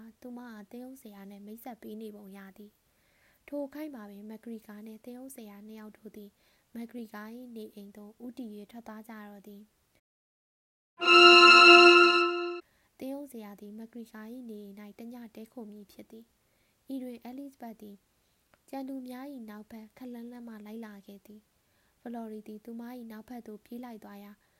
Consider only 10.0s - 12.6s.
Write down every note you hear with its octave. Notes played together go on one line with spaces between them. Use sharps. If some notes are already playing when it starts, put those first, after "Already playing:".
F4 E6 F6